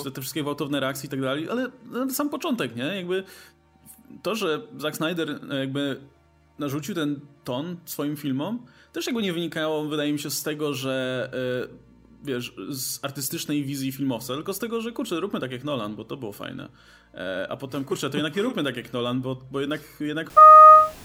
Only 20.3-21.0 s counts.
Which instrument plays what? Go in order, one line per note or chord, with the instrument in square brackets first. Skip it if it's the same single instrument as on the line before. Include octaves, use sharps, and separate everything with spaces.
[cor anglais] D#5